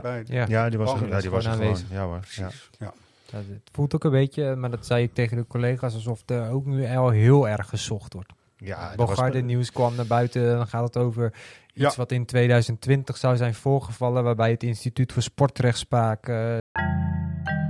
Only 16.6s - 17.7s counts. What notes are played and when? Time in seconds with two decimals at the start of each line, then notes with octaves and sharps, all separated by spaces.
16.76 F2 C#3 E3 G3
17.46 D#3 G3 G5